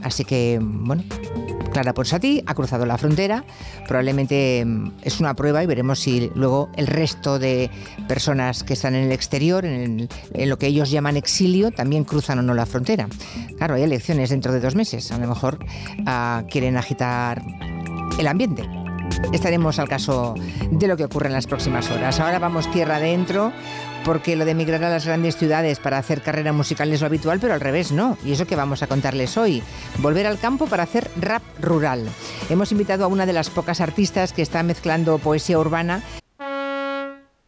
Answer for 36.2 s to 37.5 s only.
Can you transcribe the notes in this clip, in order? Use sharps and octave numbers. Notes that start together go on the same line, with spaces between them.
C#4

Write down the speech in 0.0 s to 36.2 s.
Así que, bueno, Clara Ponsati ha cruzado la frontera, probablemente mm, es una prueba y veremos si luego el resto de personas que están en el exterior, en, lo que ellos llaman exilio, también cruzan o no la frontera. Claro, hay elecciones dentro de dos meses, a lo mejor uh, quieren agitar el ambiente. Estaremos al caso de lo que ocurre en las próximas horas. Ahora vamos tierra adentro porque lo de emigrar a las grandes ciudades para hacer carrera musical es lo habitual, pero al revés no. Y eso que vamos a contarles hoy. Volver al campo para hacer rap rural. Hemos invitado a una de las pocas artistas que está mezclando poesía urbana